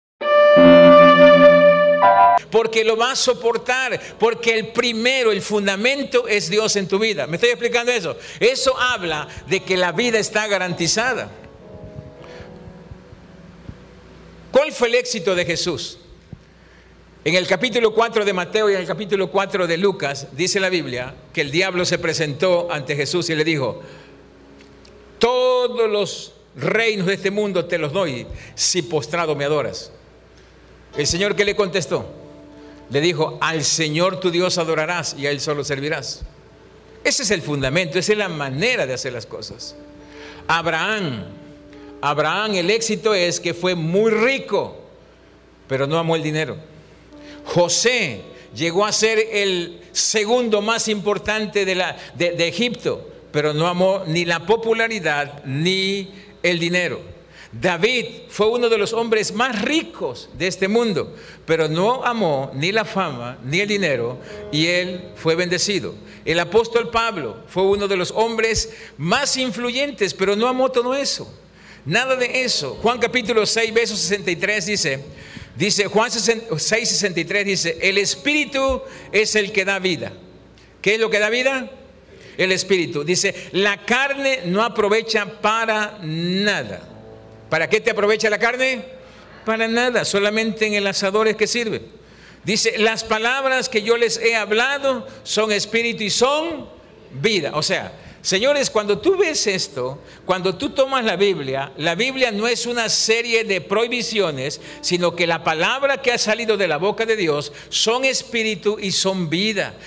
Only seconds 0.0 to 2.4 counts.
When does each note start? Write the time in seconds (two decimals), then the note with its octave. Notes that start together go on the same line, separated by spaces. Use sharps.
0.24 D5
0.56 F3 C4
2.02 F5 G5 B5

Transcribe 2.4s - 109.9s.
Porque lo vas a soportar, porque el primero, el fundamento es Dios en tu vida. ¿Me estoy explicando? Eso? Eso habla de que la vida está garantizada. ¿Cuál fue el éxito de Jesús? En el capítulo 4 de Mateo y en el capítulo 4 de Lucas dice la Biblia que el diablo se presentó ante Jesús y le dijo, todos los reinos de este mundo te los doy si postrado me adoras. El Señor que le contestó, le dijo, al Señor tu Dios adorarás y a Él solo servirás. Ese es el fundamento, esa es la manera de hacer las cosas. Abraham, Abraham, el éxito es que fue muy rico, pero no amó el dinero. José llegó a ser el segundo más importante de, la, de, de Egipto, pero no amó ni la popularidad ni el dinero. David fue uno de los hombres más ricos de este mundo, pero no amó ni la fama ni el dinero y él fue bendecido. El apóstol Pablo fue uno de los hombres más influyentes, pero no amó todo eso. Nada de eso. Juan capítulo 6, verso 63 dice, dice Juan 6, 63 dice, el espíritu es el que da vida. ¿Qué es lo que da vida? El espíritu. Dice, la carne no aprovecha para nada. ¿Para qué te aprovecha la carne? Para nada, solamente en el asador es que sirve. Dice, las palabras que yo les he hablado son espíritu y son vida. O sea, Señores, cuando tú ves esto, cuando tú tomas la Biblia, la Biblia no es una serie de prohibiciones, sino que la palabra que ha salido de la boca de Dios son espíritu y son vida.